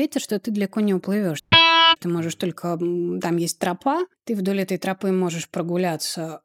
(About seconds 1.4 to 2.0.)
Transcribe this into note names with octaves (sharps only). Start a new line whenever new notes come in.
E4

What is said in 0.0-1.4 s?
ветер, что ты далеко не уплывешь.